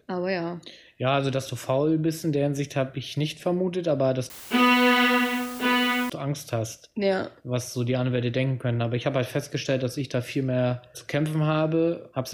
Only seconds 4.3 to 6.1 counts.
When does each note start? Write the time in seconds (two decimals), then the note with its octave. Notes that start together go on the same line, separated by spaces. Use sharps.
4.53 B3
5.61 B3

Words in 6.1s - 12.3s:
du Angst hast, Ja, was so die Anwälte denken können. Aber ich habe halt festgestellt, dass ich da viel mehr zu kämpfen habe, habe es